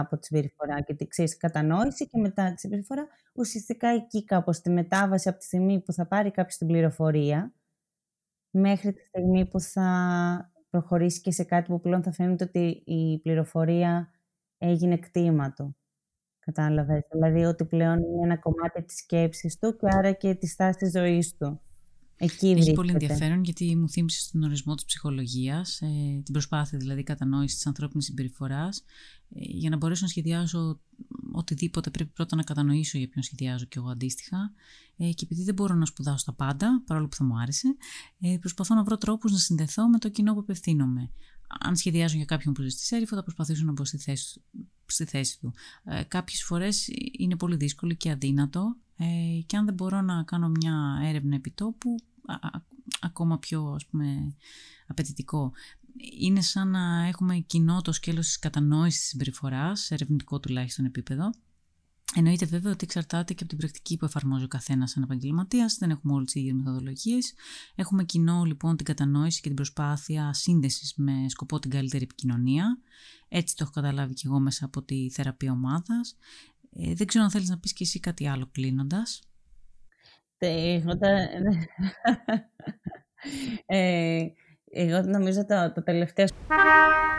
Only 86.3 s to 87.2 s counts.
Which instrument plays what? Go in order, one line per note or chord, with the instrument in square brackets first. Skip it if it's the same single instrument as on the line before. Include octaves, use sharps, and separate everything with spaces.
[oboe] D#4
G4
D#4